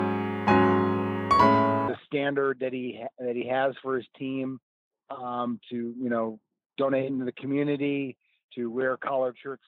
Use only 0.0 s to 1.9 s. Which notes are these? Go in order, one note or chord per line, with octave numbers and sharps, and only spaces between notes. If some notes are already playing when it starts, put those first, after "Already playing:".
Already playing: G#2 F#3 C#4
G#2 F#3 C#4 G#5
C#6
A2 G#3 C#4 B5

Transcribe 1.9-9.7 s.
the standard that he ha- that he has for his team, um, to you know donating to the community, to wear collared shirts